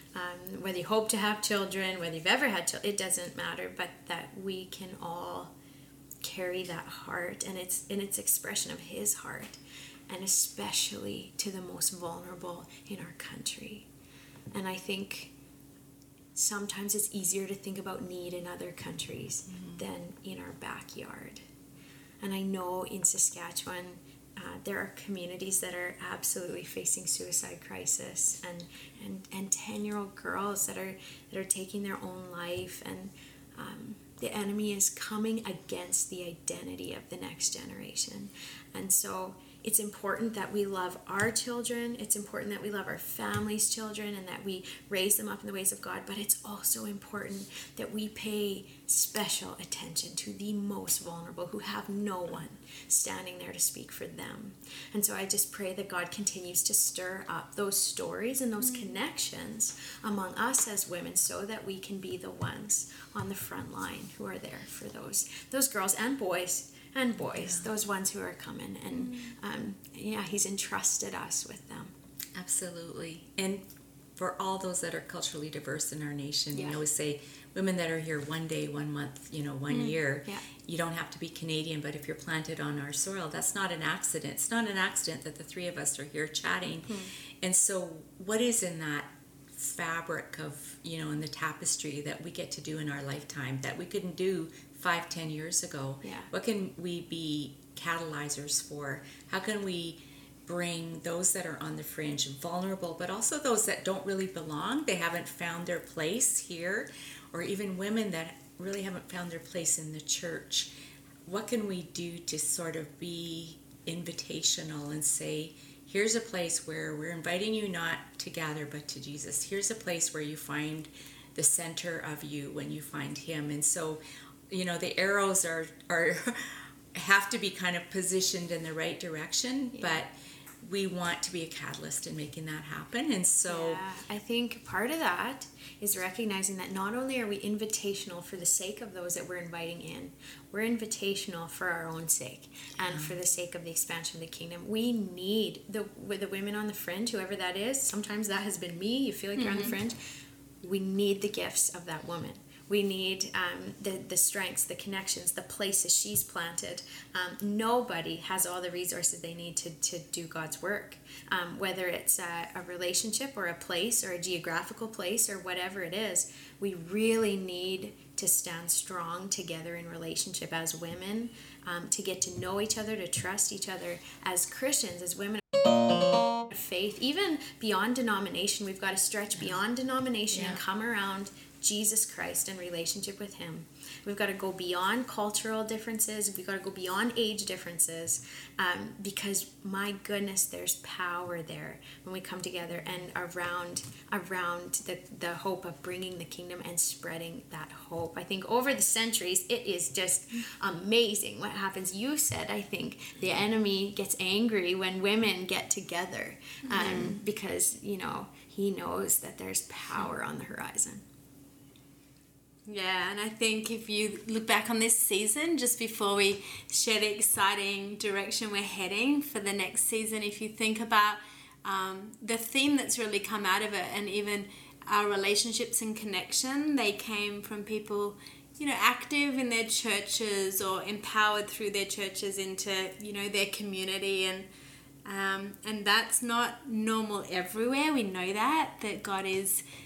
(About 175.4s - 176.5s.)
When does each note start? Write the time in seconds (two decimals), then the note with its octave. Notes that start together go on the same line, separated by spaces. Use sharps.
175.54 C#5
175.65 A#2 D#5
175.89 F3
176.01 C#5
176.13 A#3